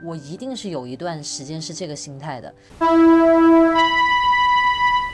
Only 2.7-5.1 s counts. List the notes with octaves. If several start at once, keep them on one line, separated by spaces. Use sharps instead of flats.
E4
B5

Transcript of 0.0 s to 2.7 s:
我一定是有一段时间是这个心态的，